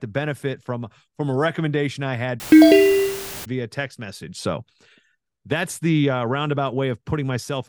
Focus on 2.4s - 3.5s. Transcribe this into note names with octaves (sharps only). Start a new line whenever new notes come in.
D#4
E5
G4